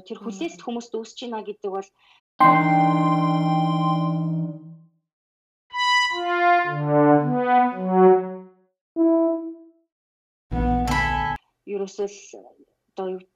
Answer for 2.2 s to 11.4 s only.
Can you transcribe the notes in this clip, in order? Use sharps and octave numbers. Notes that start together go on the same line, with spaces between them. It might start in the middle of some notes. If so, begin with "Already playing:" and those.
E3 D4 D#4 G5 C6
B5
F4
D3
B3
F#3
E4
A#1 G2 E3 B3
D2 D3 B3 A4 G#5 B5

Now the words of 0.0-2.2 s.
Тэр хүлээст хүмүүст үүсэж байна гэдэг бол